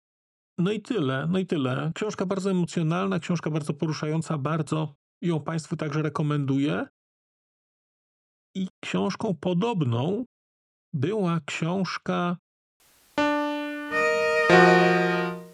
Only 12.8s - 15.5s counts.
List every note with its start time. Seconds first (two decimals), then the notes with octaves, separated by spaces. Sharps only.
13.18 D4
13.92 A#4 D#5
14.49 F3 F#4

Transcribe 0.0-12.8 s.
No i tyle, no i tyle. Książka bardzo emocjonalna, książka bardzo poruszająca, bardzo ją Państwu także rekomenduję. I książką podobną była książka